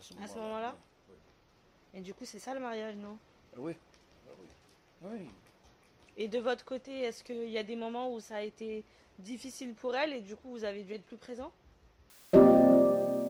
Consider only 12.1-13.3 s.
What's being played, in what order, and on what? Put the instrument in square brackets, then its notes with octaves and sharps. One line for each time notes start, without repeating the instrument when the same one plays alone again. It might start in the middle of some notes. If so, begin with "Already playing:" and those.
[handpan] A#3 C4 F4 G4 D5 D#5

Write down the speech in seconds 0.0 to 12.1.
ce moment-là. moment-là? Et du coup, c'est ça le mariage, non? Oui. Oui. oui. Et de votre côté, est-ce qu'il y a des moments où ça a été difficile pour elle et du coup vous avez dû être plus présent?